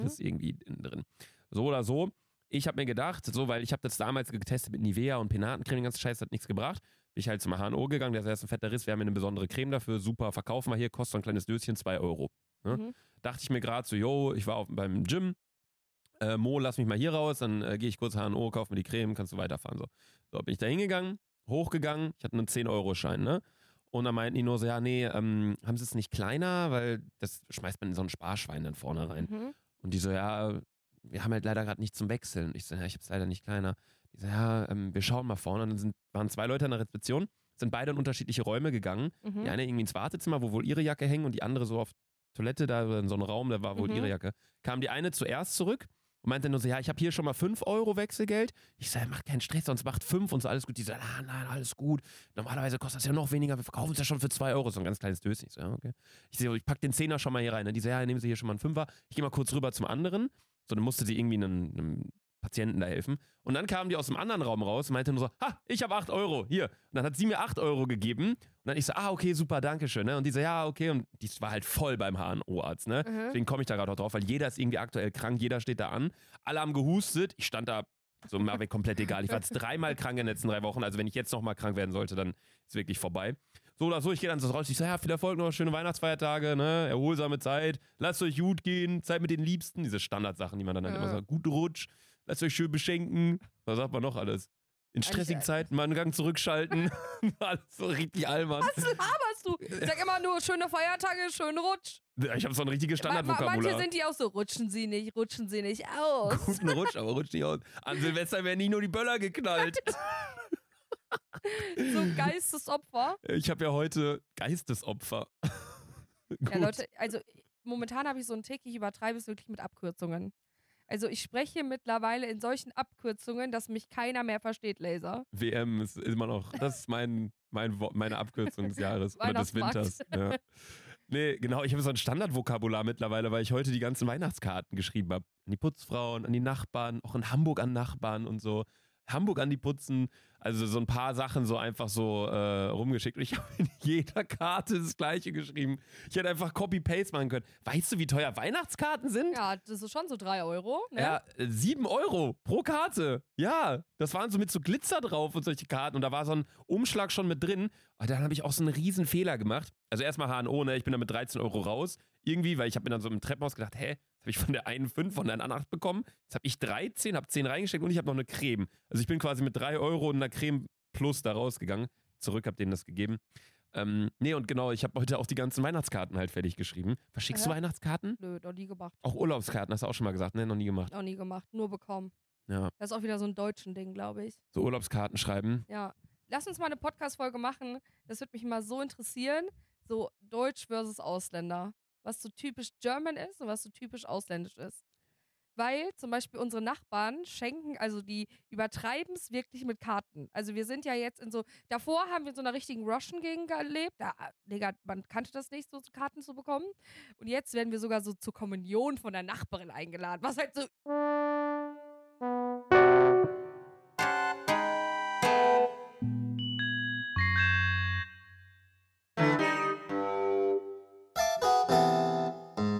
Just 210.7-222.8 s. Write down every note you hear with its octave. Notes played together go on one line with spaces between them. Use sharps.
D4
B3
C3 F#4 D5
C#4 G4 C5 F#5 A5 C6
G#3 D#4 G#4 G5 B5
A3 B3 G#4
A#2 G#3 B3
F#7
G#6
F#2 C#6 A#6 C7
G6 G#6 E7
D3 E3 A3
G3 D#4
G2
E5 F5 A5 D6
F#4 G#4 B4
C3 E3 B3 A4
G#2